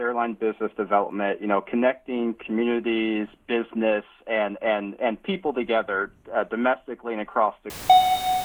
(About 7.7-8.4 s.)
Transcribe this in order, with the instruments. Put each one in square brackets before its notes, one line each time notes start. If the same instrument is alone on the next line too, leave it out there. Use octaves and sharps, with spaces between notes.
[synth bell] F#5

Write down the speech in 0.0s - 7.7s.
airline business development. You know, connecting communities, business, and and and people together uh, domestically and across the